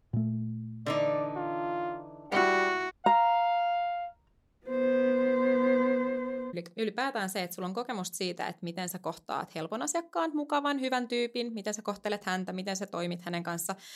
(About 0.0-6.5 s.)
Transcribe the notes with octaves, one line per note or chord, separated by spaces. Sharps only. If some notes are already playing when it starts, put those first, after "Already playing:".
A#2 A3
D3 E3 D#4 D5
F4
G3 E4 F#4 F#5
F5 A#5
B3 C5